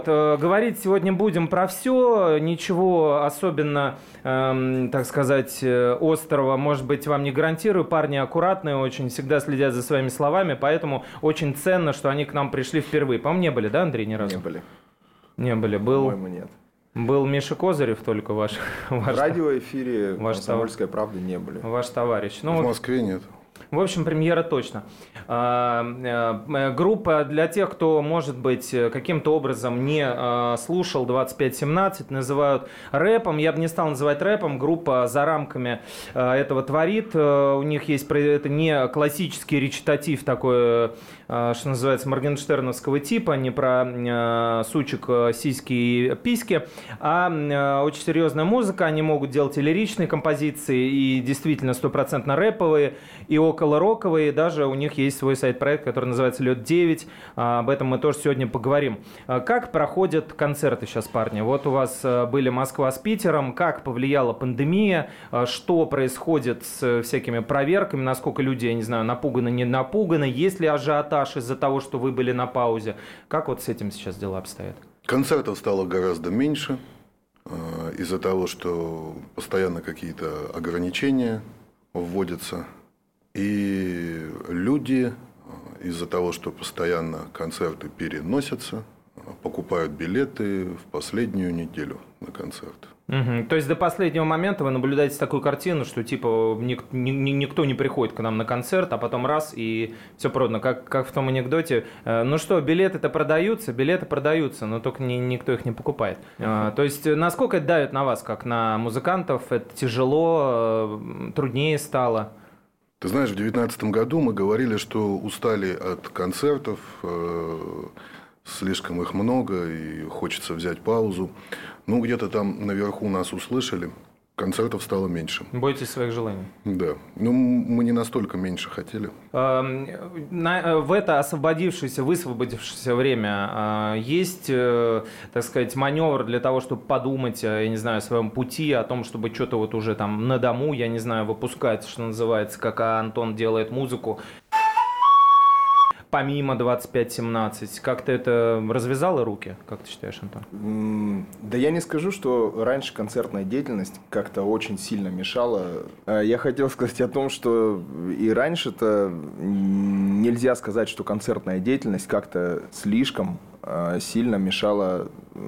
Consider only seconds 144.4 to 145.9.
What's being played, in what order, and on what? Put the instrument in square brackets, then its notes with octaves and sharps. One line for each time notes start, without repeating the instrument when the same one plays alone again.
[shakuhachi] A5
B5
C#6